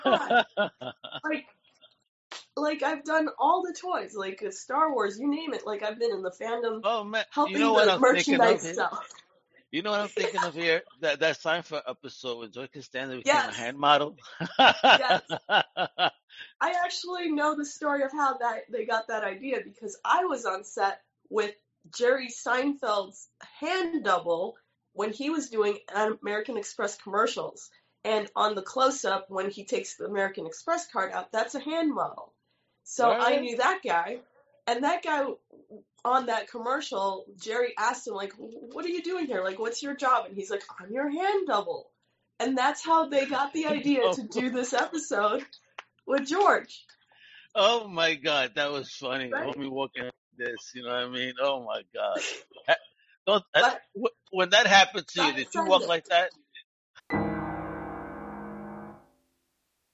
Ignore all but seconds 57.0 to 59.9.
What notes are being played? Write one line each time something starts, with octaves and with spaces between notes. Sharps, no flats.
G#1 C#2 E3 D#4 A#4 B6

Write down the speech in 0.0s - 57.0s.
High. like like I've done all the toys, like uh, Star Wars, you name it. Like I've been in the fandom oh man, helping you know what the I'm thinking of merchandise here? sell. You know what I'm thinking of here? That that Seinfeld episode when George Costanza became a hand model. Yes. I actually know the story of how that they got that idea because I was on set with Jerry Seinfeld's hand double when he was doing American Express commercials. And on the close up, when he takes the American Express card out, that's a hand model. So I knew that guy. And that guy on that commercial, Jerry asked him, like, what are you doing here? Like, what's your job? And he's like, I'm your hand double. And that's how they got the idea to do oh. this episode with George. oh my god, that was funny. Right? Homie walking like this, you know what I mean? Oh my god. Don't, But wh- when that happened to you, did you walk note. like that?